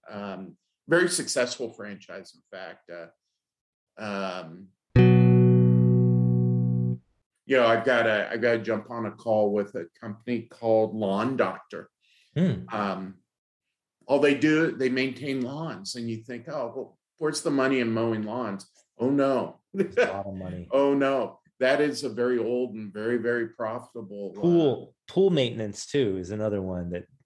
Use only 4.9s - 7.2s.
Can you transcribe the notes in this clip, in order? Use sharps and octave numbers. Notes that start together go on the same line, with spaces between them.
B2 F#3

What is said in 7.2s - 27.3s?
you know, I've got to I've got to jump on a call with a company called Lawn Doctor. Hmm. Um, all they do they maintain lawns and you think oh well where's the money in mowing lawns oh no a lot of money oh no that is a very old and very very profitable uh, pool uh, pool maintenance too is another one that